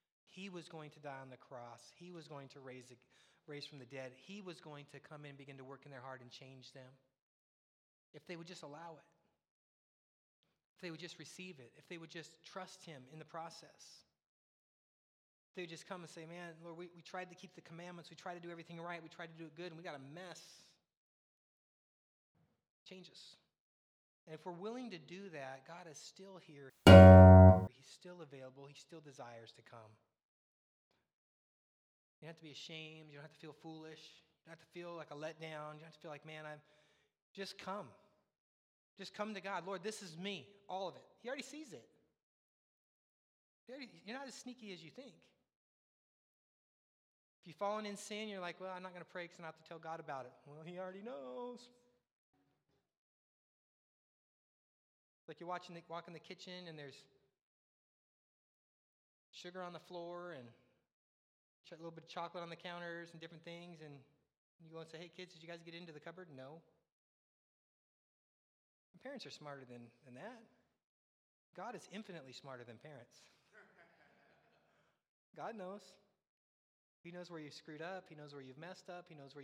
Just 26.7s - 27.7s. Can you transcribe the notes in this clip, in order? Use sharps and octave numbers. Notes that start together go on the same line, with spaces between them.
F#2